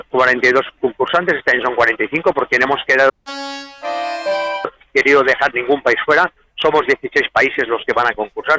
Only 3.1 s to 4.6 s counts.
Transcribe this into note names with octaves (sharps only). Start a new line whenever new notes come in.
C#4
D4 E4 C5 D5 D#5 F5
D5 G5 B5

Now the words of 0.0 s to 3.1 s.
42 concursantes, este año son 45, porque no hemos